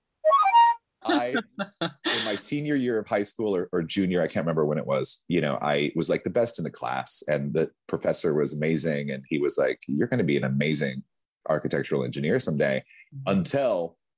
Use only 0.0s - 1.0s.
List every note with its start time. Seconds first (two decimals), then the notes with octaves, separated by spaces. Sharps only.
0.24 D#5
0.31 C#6
0.37 D#6
0.44 G5
0.50 A#5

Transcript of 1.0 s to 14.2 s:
i in my senior year of high school or, or, junior i can't remember when it was you know i was like the best in the class and the professor was amazing and he was like you're going to be an amazing architectural engineer someday mm-hmm. until